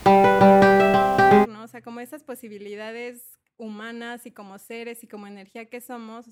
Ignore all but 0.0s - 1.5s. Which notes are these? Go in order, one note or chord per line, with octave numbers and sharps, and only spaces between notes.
G3
B4
G3
G4
E5
C4
G4
G#3